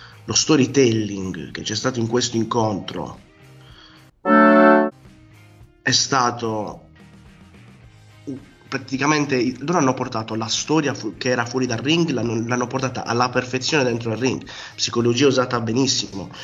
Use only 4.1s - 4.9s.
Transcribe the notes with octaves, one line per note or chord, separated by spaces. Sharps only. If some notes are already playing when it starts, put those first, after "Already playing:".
F#3 A3 D4 A4